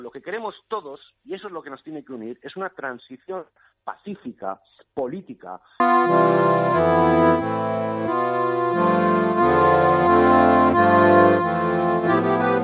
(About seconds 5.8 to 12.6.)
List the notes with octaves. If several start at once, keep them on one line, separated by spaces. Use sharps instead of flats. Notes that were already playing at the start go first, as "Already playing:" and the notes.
Already playing: B3 F4
C3 E3 G3
F2 E3 B3 E4
A2 E3 A3 C4
B2 B3 F4
G2 F3 A3
E2 D3 F3 B3
F2 D3 A3 C4
G2 F3 A3 F4
F2 E3 A3 C4
A2 F3 B3 E4 G4
E4 G4
G4 B4